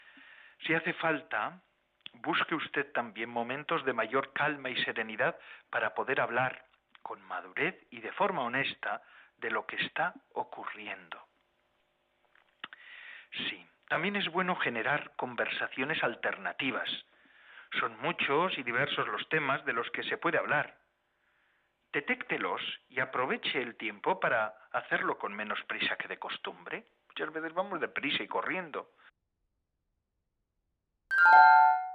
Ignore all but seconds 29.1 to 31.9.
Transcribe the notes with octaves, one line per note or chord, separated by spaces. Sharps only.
G6
F6
A5
F#5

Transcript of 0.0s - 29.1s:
Si hace falta, busque usted también momentos de mayor calma y serenidad para poder hablar con madurez y de forma honesta de lo que está ocurriendo. Sí, también es bueno generar conversaciones alternativas. Son muchos y diversos los temas de los que se puede hablar. Detéctelos y aproveche el tiempo para hacerlo con menos prisa que de costumbre. Muchas veces vamos de prisa y corriendo.